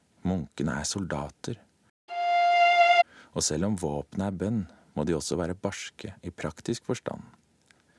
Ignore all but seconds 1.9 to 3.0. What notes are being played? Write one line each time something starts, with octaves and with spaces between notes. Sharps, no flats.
F5